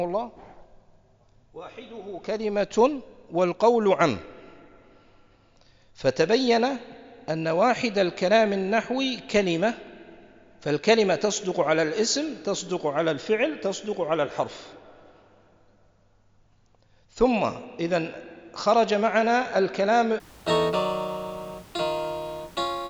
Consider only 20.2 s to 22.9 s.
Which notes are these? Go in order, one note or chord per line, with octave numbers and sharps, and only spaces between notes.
E2 D#4 A4 A#5 C#6
D#3 F#3 D5
D#3 F4
C#4 F4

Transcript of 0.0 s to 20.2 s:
الله واحدة كلمة والقول عم. فتبين أن واحد الكلام النحوي كلمة فالكلمة تصدق على الاسم تصدق على الفعل تصدق على الحرف. ثم إذا خرج معنا الكلام